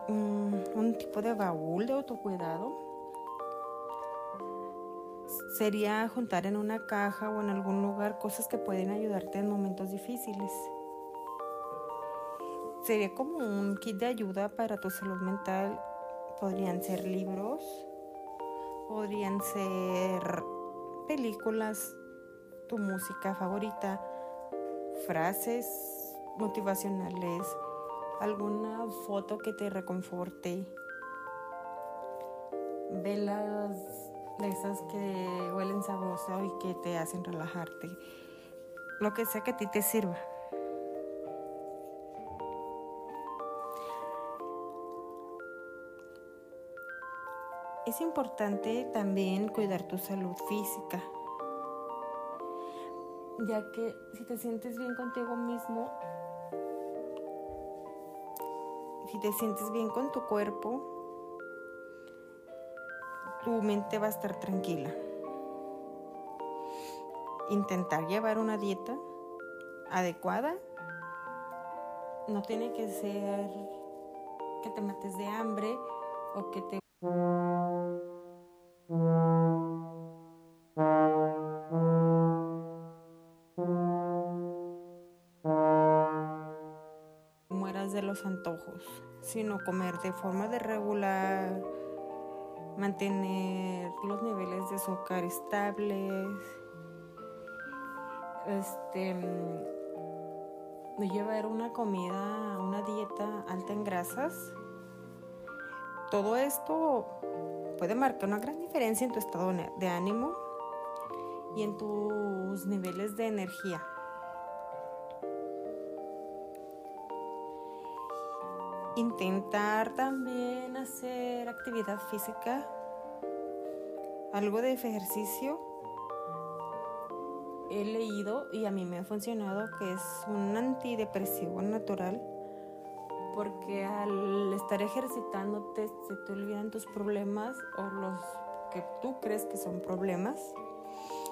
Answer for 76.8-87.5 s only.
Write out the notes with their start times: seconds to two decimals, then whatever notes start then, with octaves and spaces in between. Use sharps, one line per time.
77.03 F3
78.90 E3
80.77 D#3
81.71 E3
83.58 F3
85.45 D#3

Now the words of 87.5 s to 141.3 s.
mueras de los antojos, sino comer de forma de regular, mantener los niveles de azúcar estables, este, no llevar una comida, una dieta alta en grasas. Todo esto puede marcar una gran diferencia en tu estado de ánimo y en tus niveles de energía. Intentar también hacer actividad física, algo de ejercicio. He leído y a mí me ha funcionado que es un antidepresivo natural porque al estar ejercitándote se te olvidan tus problemas o los que tú crees que son problemas.